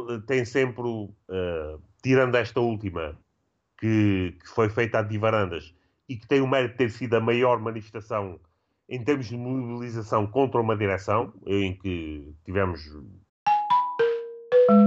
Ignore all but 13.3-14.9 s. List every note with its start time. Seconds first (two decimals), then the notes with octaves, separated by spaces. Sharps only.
13.47 G#5
13.70 B5
13.99 A#4
14.52 B4
14.69 G#3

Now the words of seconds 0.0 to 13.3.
têm sempre, uh, tirando esta última, que, que foi feita a de Varandas, e que tem o mérito de ter sido a maior manifestação em termos de mobilização contra uma direção, em que tivemos